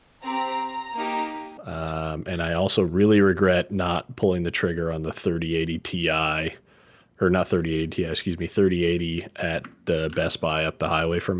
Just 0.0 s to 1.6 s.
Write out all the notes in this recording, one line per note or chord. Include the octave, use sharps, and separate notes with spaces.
C4 G4 A#5
A#3 D#4 G4